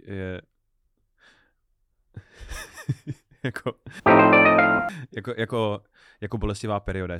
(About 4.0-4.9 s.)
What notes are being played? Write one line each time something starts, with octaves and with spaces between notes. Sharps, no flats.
A2 F3 C4 D#4 G4
C5
D5
D#5
F5